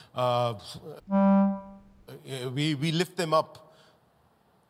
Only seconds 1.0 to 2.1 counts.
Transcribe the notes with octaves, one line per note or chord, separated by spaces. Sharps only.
G3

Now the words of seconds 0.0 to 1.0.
uh,